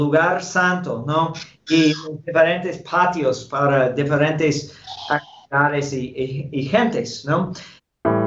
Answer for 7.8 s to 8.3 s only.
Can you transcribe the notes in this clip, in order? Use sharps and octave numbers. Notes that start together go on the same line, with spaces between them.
A2 E3 G3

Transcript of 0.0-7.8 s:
lugar santo, ¿no? Y diferentes patios para diferentes actividades y, y- y gentes, ¿no?